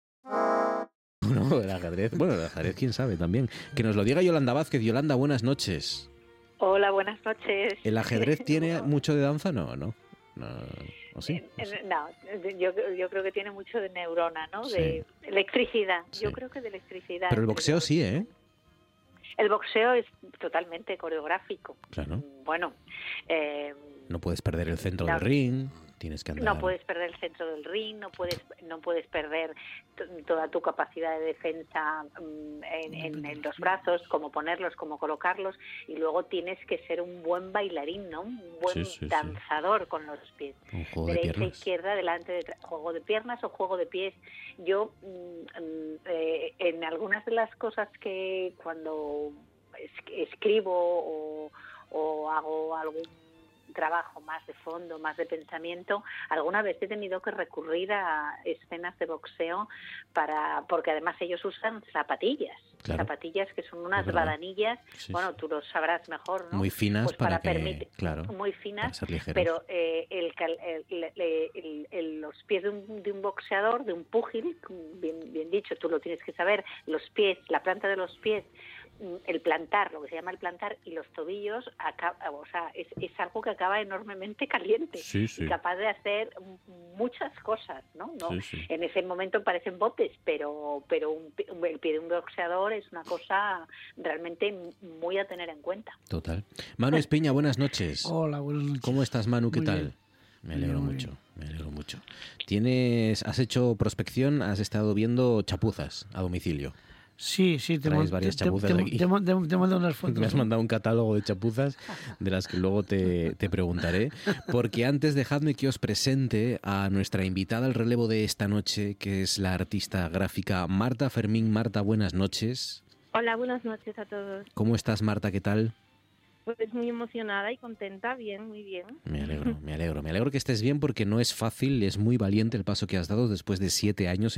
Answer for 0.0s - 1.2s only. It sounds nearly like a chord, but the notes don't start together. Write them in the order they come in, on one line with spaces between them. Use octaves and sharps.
C4 G#3 A#3 E4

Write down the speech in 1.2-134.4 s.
no, el ajedrez. Bueno, el ajedrez, quién sabe también. Que nos lo diga Yolanda Vázquez. Yolanda, buenas noches. Hola, buenas noches. ¿El ajedrez tiene mucho de danza? No, no. No, sí? Eh, no, yo, yo, creo que tiene mucho de neurona, ¿no? De electricidad. Yo creo que de electricidad. Pero el boxeo sí, ¿eh? El boxeo es totalmente coreográfico. Claro. Bueno. Eh, no puedes perder el centro del ring. No puedes perder el centro del ring, no puedes, no puedes perder toda tu capacidad de defensa mm, en, los brazos, cómo ponerlos, cómo colocarlos, y luego tienes que ser un buen bailarín, ¿no? Un buen danzador con los pies. Derecha, izquierda, delante, de juego de piernas o juego de pies. Yo, mm, mm, eh, en algunas de las cosas que cuando escribo o, o hago algún trabajo más de fondo, más de pensamiento, alguna vez he tenido que recurrir a escenas de boxeo para porque además ellos usan zapatillas, zapatillas que son unas badanillas, bueno, tú lo sabrás mejor, ¿no? Muy finas pues para, que, claro, muy finas, pero eh, el, los pies de un, de un, boxeador, de un púgil, bien, bien dicho, tú lo tienes que saber, los pies, la planta de los pies el plantar, lo que se llama el plantar, y los tobillos, o sea, es, es, algo que acaba enormemente caliente y capaz de hacer muchas cosas, ¿no? ¿No? En ese momento parecen botes, pero, pero un, el pie de un boxeador es una cosa realmente muy a tener en cuenta. Total. Manu Espiña, buenas noches. Hola, buenas noches. ¿Cómo estás, Manu? ¿Qué tal? Me alegro mucho, me alegro mucho. Tienes, has hecho prospección, has estado viendo chapuzas a domicilio. Sí, sí, te varias chapuzas aquí. Te, unas fotos. Me has mandado un catálogo de chapuzas de las que luego te, te, preguntaré. Porque antes dejadme que os presente a nuestra invitada al relevo de esta noche, que es la artista gráfica Marta Fermín. Marta, buenas noches. Hola, buenas noches a todos. ¿Cómo estás, Marta? ¿Qué tal? Pues muy emocionada y contenta, bien, muy bien. Me alegro, me alegro. Me alegro que estés bien porque no es fácil, es muy valiente el paso que has dado después de siete años